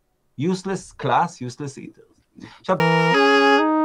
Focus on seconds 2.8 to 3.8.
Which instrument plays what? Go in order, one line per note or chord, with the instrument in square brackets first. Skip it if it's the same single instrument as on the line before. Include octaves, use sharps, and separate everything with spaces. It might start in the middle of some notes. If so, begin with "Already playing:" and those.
Already playing: [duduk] E3 [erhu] A#4
[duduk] C#4 [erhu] G#4
[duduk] D#4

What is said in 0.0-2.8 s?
useless class, useless eaters. עכשיו